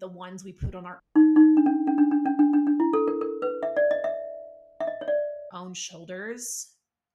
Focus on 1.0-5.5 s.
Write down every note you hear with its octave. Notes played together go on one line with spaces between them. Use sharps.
D#4
D#4
D4
C#4
C#4
D4
D4
C#4
D4
D4
D4
E4
A4
A#4
A#4
B4
E5
D5
D#5
E5
E5
D#5
C#5
D5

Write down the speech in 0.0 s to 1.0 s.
the ones we put on our